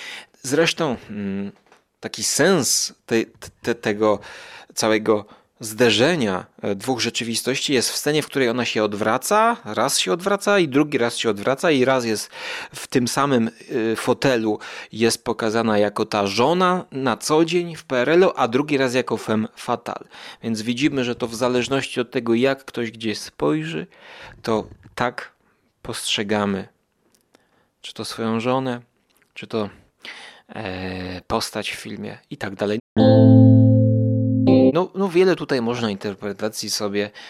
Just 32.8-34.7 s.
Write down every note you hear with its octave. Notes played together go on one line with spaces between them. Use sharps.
A2 A3 C4
E3 G3 C4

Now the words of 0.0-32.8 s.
Zresztą mm, taki sens te, te, tego całego zderzenia e, dwóch rzeczywistości jest w scenie, w której ona się odwraca, raz się odwraca i drugi raz się odwraca i raz jest w tym samym e, fotelu jest pokazana jako ta żona na co dzień w PRL-u, a drugi raz jako femme fatale. Więc widzimy, że to w zależności od tego jak ktoś gdzieś spojrzy, to tak postrzegamy czy to swoją żonę, czy to postać w filmie i tak dalej.